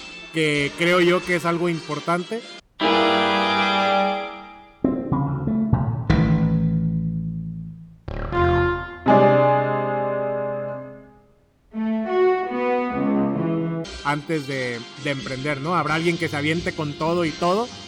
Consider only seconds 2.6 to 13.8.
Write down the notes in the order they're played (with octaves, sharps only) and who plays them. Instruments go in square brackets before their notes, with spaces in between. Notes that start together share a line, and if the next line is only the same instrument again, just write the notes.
[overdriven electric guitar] G3 B4 [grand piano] A#3 E4 [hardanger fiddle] G#4 D6
[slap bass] C4
C#3
D2
A3
A2
A1 D#3 E3
[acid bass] D1
[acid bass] F1 [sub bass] E2 [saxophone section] F4
[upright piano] C3 G#3 D4
[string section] A3
F#4
B3
C#2
E3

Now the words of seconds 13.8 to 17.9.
antes de, emprender, ¿no? Habrá alguien que se aviente con todo y todo